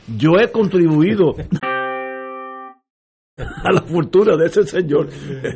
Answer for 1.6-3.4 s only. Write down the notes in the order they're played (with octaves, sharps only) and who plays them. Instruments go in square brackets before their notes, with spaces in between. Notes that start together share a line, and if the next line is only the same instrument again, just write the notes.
[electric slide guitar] C4 G4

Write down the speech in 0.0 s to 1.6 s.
yo he contribuido